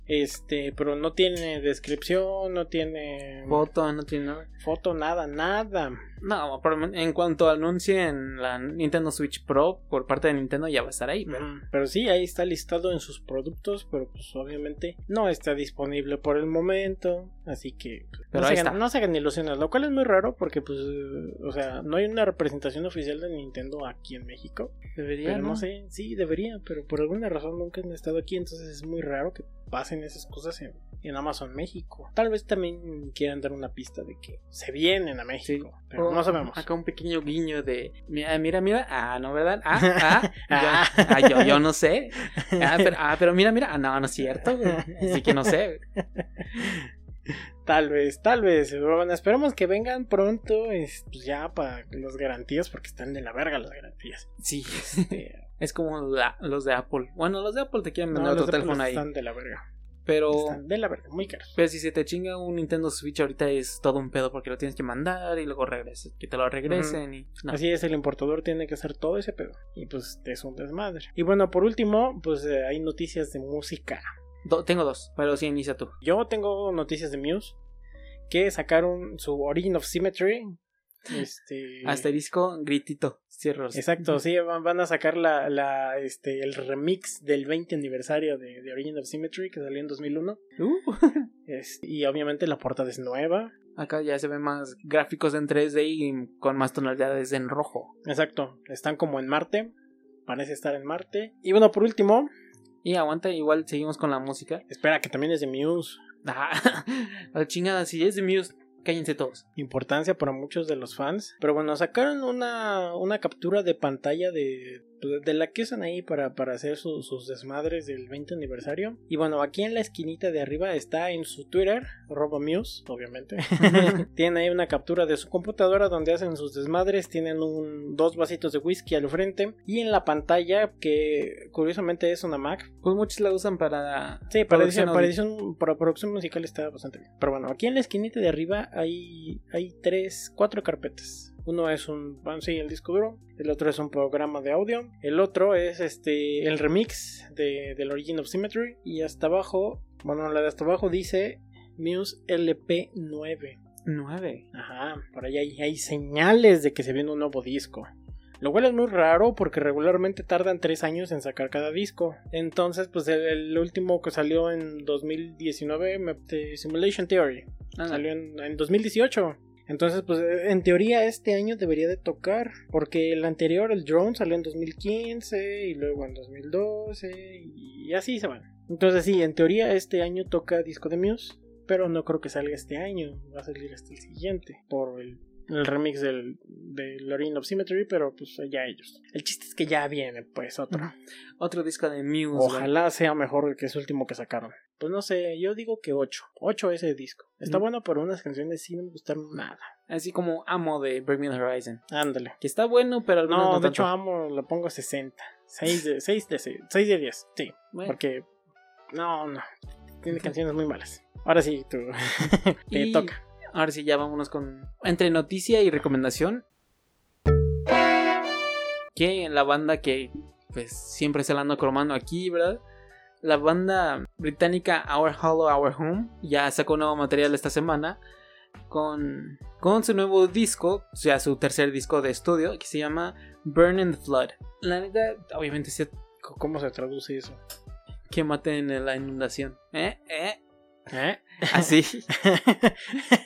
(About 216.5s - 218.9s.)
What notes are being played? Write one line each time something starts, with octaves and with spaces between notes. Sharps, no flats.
D#2 D3 A4
B3 E4 F#4 C5 F5
D5